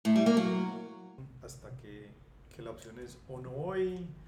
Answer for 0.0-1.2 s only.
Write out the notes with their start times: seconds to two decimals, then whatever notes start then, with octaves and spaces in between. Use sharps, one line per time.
0.05 A2
0.16 G3
0.26 A#3
0.37 F#3